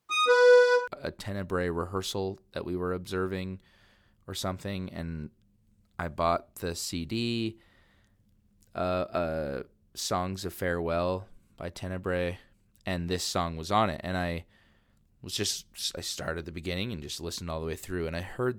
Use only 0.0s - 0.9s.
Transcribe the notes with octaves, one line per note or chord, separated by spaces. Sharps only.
D#6
B4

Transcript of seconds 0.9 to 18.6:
a tenebrae rehearsal that we were observing or something, and I bought the CD uh, uh, "Songs of Farewell" by Tenebrae, and this song was on it. And I was just I started at the beginning and just listened all the way through, and I heard